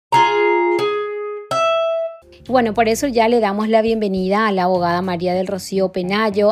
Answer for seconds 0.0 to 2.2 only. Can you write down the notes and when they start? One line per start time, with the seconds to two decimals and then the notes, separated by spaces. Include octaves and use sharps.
0.12 F4 G#4 A#5
0.79 G#4
1.51 E5